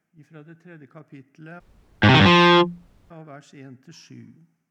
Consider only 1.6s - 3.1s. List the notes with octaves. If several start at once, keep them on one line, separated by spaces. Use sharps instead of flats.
G#2
C3
D#3
G2
F3